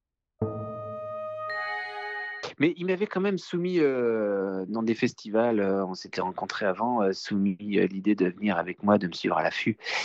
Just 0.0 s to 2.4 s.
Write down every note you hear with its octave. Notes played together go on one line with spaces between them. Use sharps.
A2 D#5
G#4 F#5 A#6